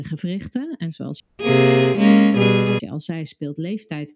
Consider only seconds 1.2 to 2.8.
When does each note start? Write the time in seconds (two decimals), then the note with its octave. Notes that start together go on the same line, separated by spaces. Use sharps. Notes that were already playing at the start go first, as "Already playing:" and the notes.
1.41 C3 A#3 G#4
1.97 G#3 A#3 C#4
2.37 B2 G3 G#4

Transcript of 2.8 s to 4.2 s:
je al zei, speelt leeftijd